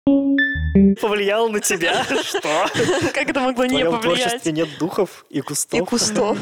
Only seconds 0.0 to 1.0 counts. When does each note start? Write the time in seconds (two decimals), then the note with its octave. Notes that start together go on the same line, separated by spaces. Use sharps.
0.07 C#4
0.38 A6
0.55 D#2
0.75 G3